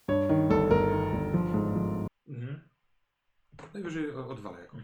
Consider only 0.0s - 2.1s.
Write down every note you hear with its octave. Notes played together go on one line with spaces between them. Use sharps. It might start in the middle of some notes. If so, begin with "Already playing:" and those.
G2 C#5
D#3
G1 A4
G1 A#4
D#3
G1
F3
G#2
F3